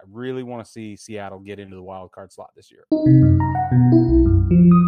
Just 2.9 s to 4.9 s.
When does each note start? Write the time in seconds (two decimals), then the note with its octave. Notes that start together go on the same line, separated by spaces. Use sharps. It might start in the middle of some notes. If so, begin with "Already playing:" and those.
2.92 D#4
3.06 C3
3.22 F#2
3.40 A#5
3.55 F#5
3.72 B2
3.92 E4
4.08 B1
4.25 F#2
4.51 F3
4.71 D#6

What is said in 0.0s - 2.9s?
I really want to see Seattle get into the wild card slot this year.